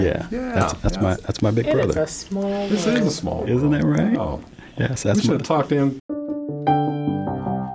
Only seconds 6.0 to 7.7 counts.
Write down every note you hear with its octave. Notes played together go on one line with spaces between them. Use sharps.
D4
D4
D3
D3 G5
D3
G2
C2
C2